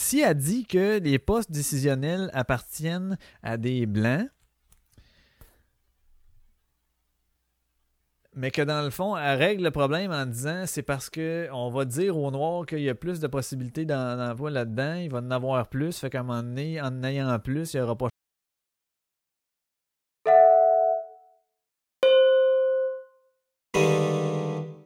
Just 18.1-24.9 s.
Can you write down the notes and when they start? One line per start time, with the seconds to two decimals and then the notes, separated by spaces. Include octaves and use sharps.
20.26 A4 E5 F#5
22.03 C5
23.74 G2 D3 D#3 G3 G#3 D4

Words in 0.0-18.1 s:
Si elle dit que les postes décisionnels appartiennent à des blancs, mais que dans le fond, elle règle le problème en disant c'est parce que on va dire aux Noirs qu'il y a plus de possibilités d'emploi là-dedans, il va en avoir plus, fait qu'à un moment donné, en ayant plus, il n'y aura pas le